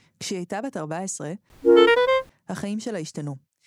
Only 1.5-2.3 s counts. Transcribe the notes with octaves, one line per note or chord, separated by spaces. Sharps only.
C#4 F4 A#4
A4
A#4
B4
C5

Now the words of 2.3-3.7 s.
החיים שלה השתנו.